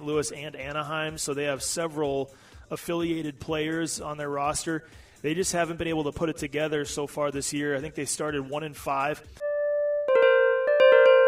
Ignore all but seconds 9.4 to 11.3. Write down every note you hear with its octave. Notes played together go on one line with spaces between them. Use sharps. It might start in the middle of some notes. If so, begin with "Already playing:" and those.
Already playing: D5
C5
A#4
C5
D5
C5
A#4
C5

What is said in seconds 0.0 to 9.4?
Louis and Anaheim, so they have several affiliated players on their roster. They just haven't been able to put it together so far this year. I think they started one in five,